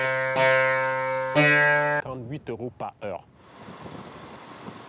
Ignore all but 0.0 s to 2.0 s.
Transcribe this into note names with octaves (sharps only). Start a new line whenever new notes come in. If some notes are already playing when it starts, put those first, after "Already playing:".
Already playing: C3
C3
D3